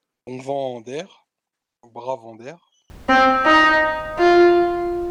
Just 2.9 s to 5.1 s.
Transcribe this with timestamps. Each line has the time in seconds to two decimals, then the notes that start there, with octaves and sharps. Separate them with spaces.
3.08 C4
3.45 D#4
4.19 F4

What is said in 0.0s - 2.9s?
on vend Ander, brave Ander,